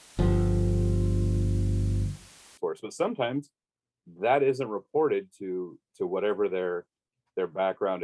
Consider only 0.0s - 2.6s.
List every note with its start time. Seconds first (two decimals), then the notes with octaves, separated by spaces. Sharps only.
0.19 G1 F3